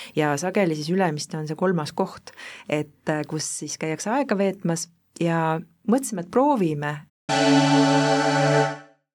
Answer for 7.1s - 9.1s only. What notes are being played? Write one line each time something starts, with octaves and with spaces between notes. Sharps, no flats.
D3 C#4 E5 G5 A5 F#6